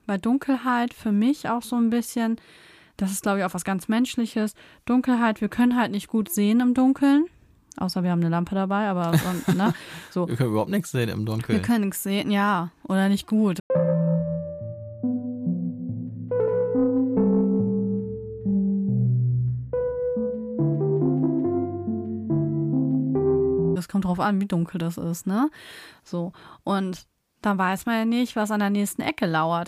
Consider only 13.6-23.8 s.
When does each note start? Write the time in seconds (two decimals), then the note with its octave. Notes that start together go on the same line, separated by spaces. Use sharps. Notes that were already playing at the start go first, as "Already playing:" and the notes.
13.70 C5
13.75 E3 D5
14.18 F2
14.61 A2
15.03 B3
15.46 F3
15.89 A2
16.31 A2 B4
16.40 A4
16.48 B4
16.75 C4
17.17 G3 A4
17.60 A2
18.03 C2
18.45 G3
18.88 B2
19.31 C2
19.73 D2 B4
20.16 A3
20.59 D3 E4
20.81 G4
21.01 C4 F4
21.23 E4
21.44 G2 F4
21.87 A3
22.30 D3 E4
22.73 C4
23.15 E2 G4
23.58 E3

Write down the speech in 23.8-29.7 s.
Das kommt drauf an, wie dunkel das ist, ne? So. Und dann weiß man ja nicht, was an der nächsten Ecke lauert.